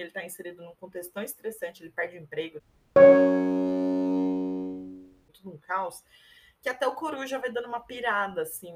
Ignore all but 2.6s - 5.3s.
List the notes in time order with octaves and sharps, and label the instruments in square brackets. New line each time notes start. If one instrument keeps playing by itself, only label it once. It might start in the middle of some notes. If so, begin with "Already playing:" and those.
[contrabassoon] F#2 [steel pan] C#5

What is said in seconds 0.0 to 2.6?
ele está inserido num contexto tão estressante, ele perde emprego,